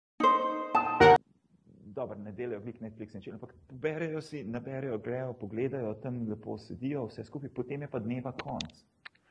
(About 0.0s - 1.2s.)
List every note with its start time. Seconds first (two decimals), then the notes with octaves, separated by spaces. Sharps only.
0.20 D#4 C5
0.75 G5 A5 D#6
1.00 D#2 A#4 F#5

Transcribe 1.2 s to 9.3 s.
dobro, ne delajo velik Netflix and chill, ampak berejo si, naberejo, grejo, pogledajo, tam lepo sedijo, vse skupaj, potem je pa dneva konc